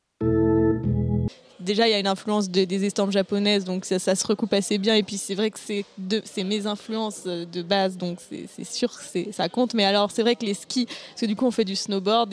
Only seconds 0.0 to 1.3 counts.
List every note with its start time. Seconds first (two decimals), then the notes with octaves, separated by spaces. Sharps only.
0.21 E2 B2 A3 E4 A4
0.83 E2 B2 G#3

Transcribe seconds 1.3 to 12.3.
déjà il y a une influence de- des estampes japonaises, donc ça, se recoupe assez bien. Et puis c'est vrai que c'est mes influences euh, de base, donc c'est sûr que ça compte. Mais alors c'est vrai que les skis, parce que du coup on fait du snowboard